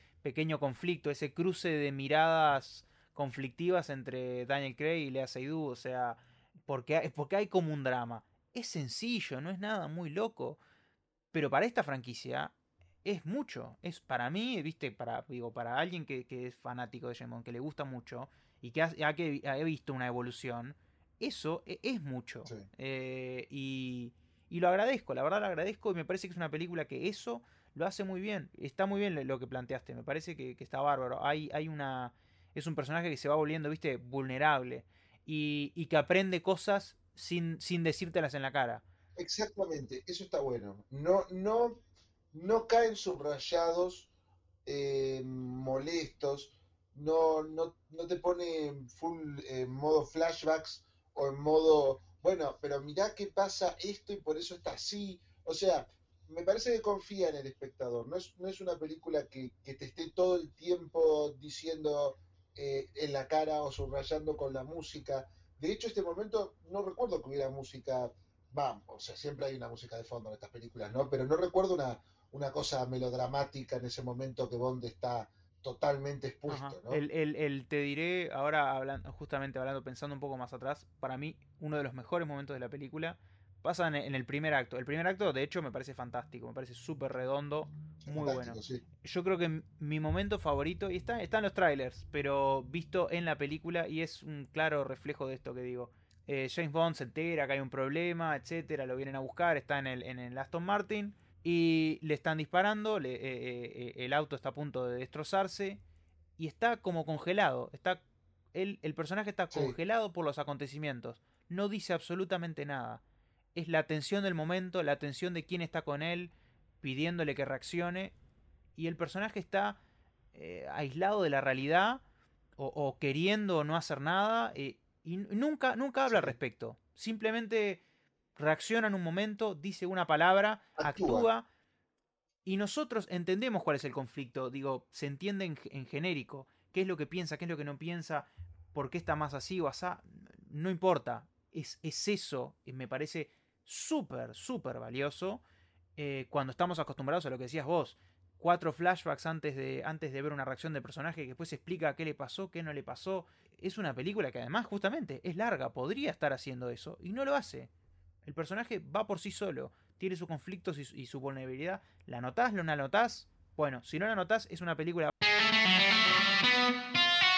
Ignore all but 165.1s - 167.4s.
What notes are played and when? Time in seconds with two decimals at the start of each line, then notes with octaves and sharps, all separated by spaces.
165.22 G#3
165.39 A3
165.52 A3
165.65 F#3
165.78 G3
165.91 A3
166.06 F#3
166.16 G3
166.44 B3
166.95 F4
167.21 F#4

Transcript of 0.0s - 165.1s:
pequeño conflicto, ese cruce de miradas conflictivas entre Daniel Craig y Lea Seydoux, o sea, porque, porque hay como un drama. Es sencillo, no es nada muy loco, pero para esta franquicia es mucho. Es para mí, viste, para, digo, para alguien que, es fanático de James que le gusta mucho y que ha, que ha visto una evolución, eso e, es mucho. Eh, y, y, lo agradezco, la verdad lo agradezco y me parece que es una película que eso lo hace muy bien. Está muy bien lo que planteaste, me parece que, está bárbaro. Hay, hay una... Es un personaje que se va volviendo, viste, vulnerable y, y que aprende cosas sin, sin decírtelas en la cara. Exactamente, eso está bueno. No, no no caen subrayados eh, molestos, no, no, no, te pone full en modo flashbacks o en modo, bueno, pero mirá qué pasa esto y por eso está así. O sea, me parece que confía en el espectador. No es, no es una película que, te esté todo el tiempo diciendo eh, en la cara o subrayando con la música. De hecho, este momento no recuerdo que hubiera música. Vamos, o sea, siempre hay una música de fondo en estas películas, ¿no? Pero no recuerdo una, una cosa melodramática en ese momento que Bond está totalmente expuesto. ¿no? El, te diré, ahora hablando, justamente hablando, pensando un poco más atrás, para mí uno de los mejores momentos de la película pasa en, el primer acto. El primer acto, de hecho, me parece fantástico, me parece súper redondo, muy bueno. Yo creo que mi momento favorito, y está, está en los trailers, pero visto en la película, y es un claro reflejo de esto que digo. Eh, James Bond se entera que hay un problema, etcétera, lo vienen a buscar, está en el, en el Aston Martin y le están disparando, eh, eh, eh, el auto está a punto de destrozarse y está como congelado. Está, el, el personaje está congelado por los acontecimientos. No dice absolutamente nada. Es la atención del momento, la atención de quién está con él, pidiéndole que reaccione. Y el personaje está aislado de la realidad o, queriendo no hacer nada y nunca, nunca habla al respecto. Simplemente reacciona en un momento, dice una palabra, actúa. y nosotros entendemos cuál es el conflicto, digo, se entiende en, genérico, qué es lo que piensa, qué es lo que no piensa, por qué está más así o así, no importa, es, es eso, me parece súper, súper valioso eh, cuando estamos acostumbrados a lo que decías vos, cuatro flashbacks antes de, antes de ver una reacción de personaje que después explica qué le pasó, qué no le pasó. Es una película que además justamente es larga, podría estar haciendo eso y no lo hace. El personaje va por sí solo, tiene sus conflictos y, su vulnerabilidad. ¿La notás? ¿No la notás? Bueno, si no la notás, es una película